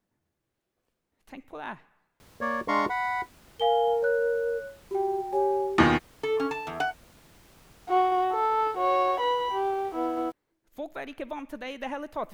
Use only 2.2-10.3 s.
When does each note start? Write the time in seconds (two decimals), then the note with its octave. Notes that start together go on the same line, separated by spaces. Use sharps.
2.41 A#3 C#5 D5
2.68 G#3 D4 F5 A#5 C6 C#6
2.90 F#5 B5
3.60 A#4 F5 G#5 G7
4.02 C#5 F#6
4.91 F#4 G4 G5
5.33 G4 C#5 G#5
5.78 D#2 B2 D#3 F4 G#5
6.23 A4
6.40 C#4
6.51 A5
6.67 E2
6.80 F#5
7.89 F#4
8.32 A4
8.78 F#4 C#5
9.20 B4 B5
9.51 G4
9.94 B3 E4